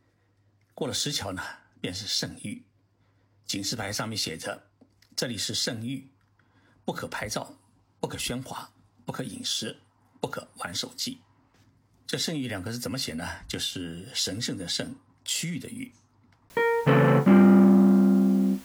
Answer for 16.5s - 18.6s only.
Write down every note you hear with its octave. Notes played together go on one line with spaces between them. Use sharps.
A#4
C#3 E3 A3 C4 A4 B4
G3 C4 F4